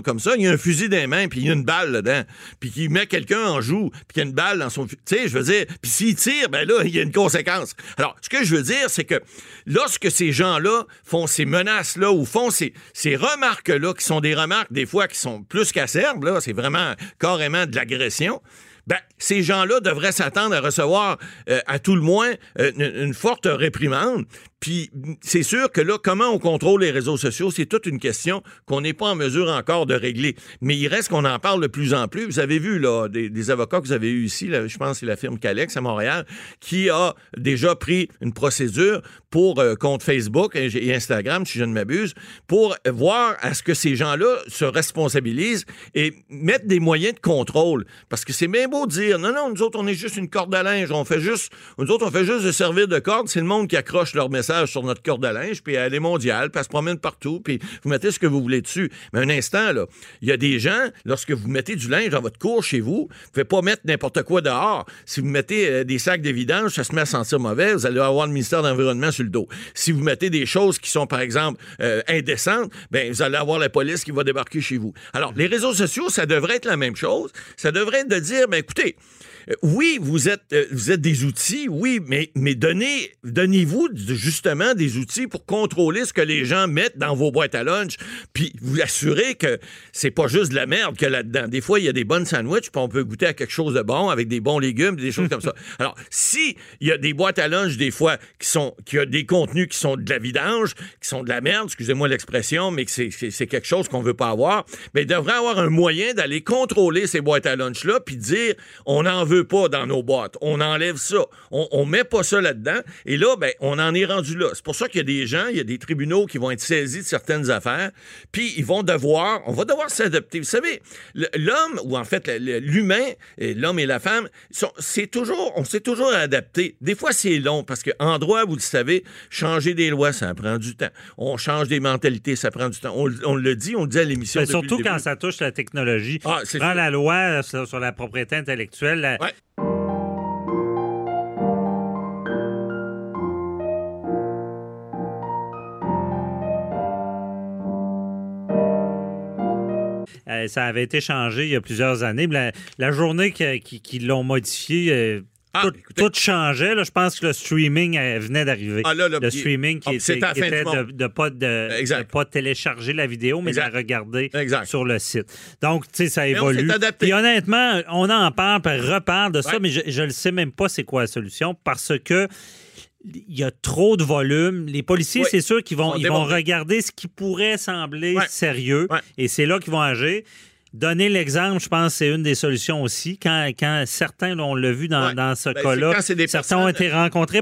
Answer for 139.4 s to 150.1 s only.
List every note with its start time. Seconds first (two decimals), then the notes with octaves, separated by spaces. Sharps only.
139.58 F2 D#3 G3 C6
139.89 G5
140.18 A#5
140.47 A#2 F3 C6
140.77 G5
141.07 F5
141.37 G2 D#3 G3 F5
141.66 G5
141.95 C6
142.25 A#2 G3 G6
142.70 F6
143.15 F2 F3 C6
143.60 D#5
144.04 A#2 F3 F5
144.93 A#2 F3 G5
145.22 A#5
145.53 D#6
145.82 F2 C3 G3 A#5
146.12 G5
146.42 D#5
146.71 G2 G3 F5
147.60 G2
147.65 G3
148.49 G2 D#3 G3 D#5
149.38 A#2 G3 F5
149.69 D#5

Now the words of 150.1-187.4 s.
Euh, ça avait été changé il y a plusieurs années. La, journée qui, l'ont modifié, euh, ah, tout, changeait. Là. Je pense que le streaming euh, venait d'arriver. Ah, le streaming qui, était, de, de, pas de, pas télécharger la vidéo, mais de la regarder sur le site. Donc, tu sais, ça évolue. Et honnêtement, on en parle, puis reparle de ça, mais je ne sais même pas c'est quoi la solution parce que il y a trop de volume. Les policiers, c'est sûr qu'ils vont, ils vont regarder ce qui pourrait sembler sérieux et c'est là qu'ils vont agir. Donner l'exemple, je pense, c'est une des solutions aussi. Quand, quand certains, on l'a vu dans, dans ce ben, cas-là, certains ont été rencontrés